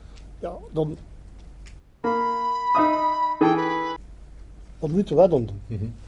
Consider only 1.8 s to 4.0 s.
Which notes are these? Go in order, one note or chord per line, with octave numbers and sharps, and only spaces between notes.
A#3 B5
D#4 E5 D#6
E3 G#4 A4 G5
B4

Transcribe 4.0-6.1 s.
wat moeten wij dan doen?